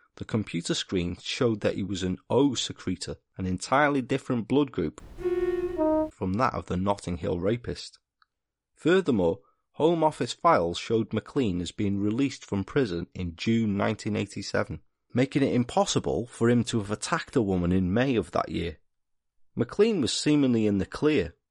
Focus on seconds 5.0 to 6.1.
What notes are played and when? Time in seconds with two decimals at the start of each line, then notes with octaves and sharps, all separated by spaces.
5.19 F4 F#4
5.78 D#4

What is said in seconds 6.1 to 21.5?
from that of the Notting Hill rapist. Furthermore, Home Office files showed McLean as being released from prison in June 1987, making it impossible for him to have attacked a woman in May of that year. McLean was seemingly in the clear,